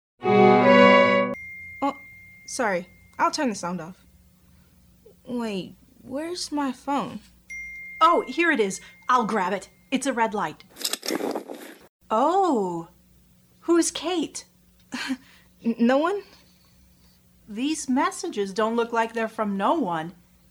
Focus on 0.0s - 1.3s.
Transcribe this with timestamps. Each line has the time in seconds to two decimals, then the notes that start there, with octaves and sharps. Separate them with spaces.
0.24 B2 G3 B3 F#4 G#4
0.66 B4 C#5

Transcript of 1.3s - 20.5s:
Oh, sorry. I'll turn the sound off. Wait, where's my phone? Oh, here it is. I'll grab it. It's a red light. Oh, who's Kate? No one? These messages don't look like they're from no one.